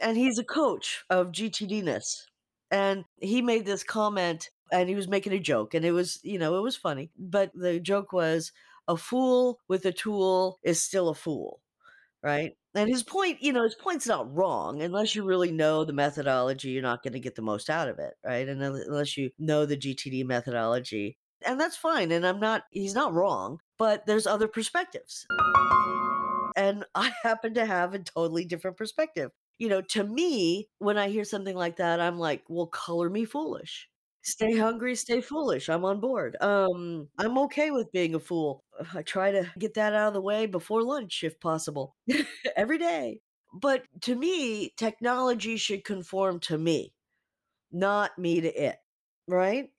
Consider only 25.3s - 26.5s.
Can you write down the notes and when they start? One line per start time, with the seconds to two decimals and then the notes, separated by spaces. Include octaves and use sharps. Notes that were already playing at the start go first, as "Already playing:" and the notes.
Already playing: F6
25.39 D#6
25.55 C#6
25.71 C6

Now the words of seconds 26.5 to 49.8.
And I happen to have a totally different perspective. You know, to me, when I hear something like that, I'm like, well, color me foolish. Stay hungry, stay foolish. I'm on board. Um, I'm okay with being a fool. I try to get that out of the way before lunch if possible. Every day. But to me, technology should conform to me, not me to it. Right.